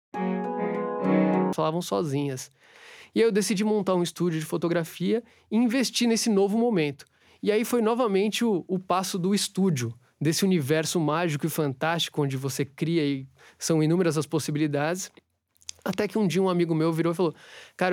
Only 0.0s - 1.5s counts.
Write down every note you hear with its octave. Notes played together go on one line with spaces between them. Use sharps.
F#3 A#3 G#4
B3
F3 G#3
G#3
D#3 F#3 C#4
F#3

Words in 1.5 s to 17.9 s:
falavam sozinhas. E aí eu decidi montar um estúdio de fotografia e investir nesse novo momento. E aí foi novamente o, o passo do estúdio, desse universo mágico e fantástico onde você cria e são inúmeras as possibilidades. Até que um dia um amigo meu virou e falou: Cara,